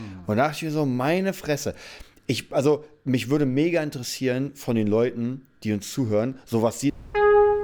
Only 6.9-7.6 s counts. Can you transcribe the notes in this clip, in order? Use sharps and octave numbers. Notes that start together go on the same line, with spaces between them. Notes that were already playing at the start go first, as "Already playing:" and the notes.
G#4